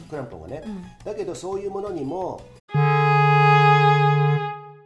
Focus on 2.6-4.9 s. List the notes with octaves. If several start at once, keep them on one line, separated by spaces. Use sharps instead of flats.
D3 G#4